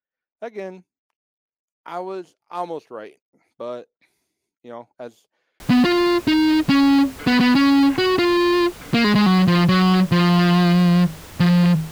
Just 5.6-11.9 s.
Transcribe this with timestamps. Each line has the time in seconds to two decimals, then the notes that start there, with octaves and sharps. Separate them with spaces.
5.70 B3
5.85 F4
6.27 D#4
6.69 C#4
7.27 B3
7.41 B3
7.55 C#4
7.98 F#4
8.19 F4
8.94 A#3
9.04 G#3
9.15 G#3
9.26 F#3
9.47 F3
9.69 F#3
10.12 F3
11.40 F3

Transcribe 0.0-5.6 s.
again, I was almost right, but you know, as